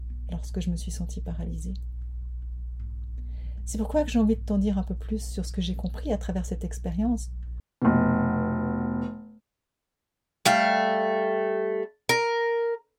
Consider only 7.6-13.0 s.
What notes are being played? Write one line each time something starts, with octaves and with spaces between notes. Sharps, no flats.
F1 B2
G3 A3 F5
A#4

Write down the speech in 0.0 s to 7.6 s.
lorsque je me suis sentie paralysée. C'est pourquoi j'ai envie de t'en dire un peu plus sur ce que j'ai compris à travers cette expérience.